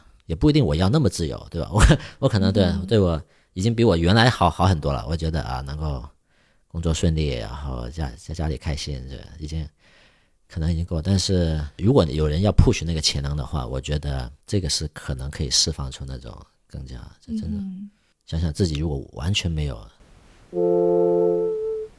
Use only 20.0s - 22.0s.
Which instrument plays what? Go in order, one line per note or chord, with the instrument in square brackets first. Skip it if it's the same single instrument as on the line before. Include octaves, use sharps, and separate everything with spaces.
[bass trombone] F3 [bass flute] A4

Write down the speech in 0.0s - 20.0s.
也不一定我要那么自由，对吧？我我可能对、嗯对我已经比我原来好好很多了，我觉得啊能够工作顺利，然后家在家里开心，这已经可能已经够。但是如果有人要 push 那个潜能的话，我觉得这个是可能可以释放出那种 更加真正的。嗯想想自己如果完全没有